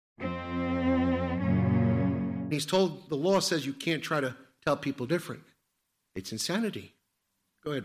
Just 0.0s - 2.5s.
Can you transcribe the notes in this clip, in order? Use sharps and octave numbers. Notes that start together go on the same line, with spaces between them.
F2 C4
F#2 A#2 C#3 C#4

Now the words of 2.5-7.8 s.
he's told the law says you can't try to tell people different? It's insanity. Go ahead,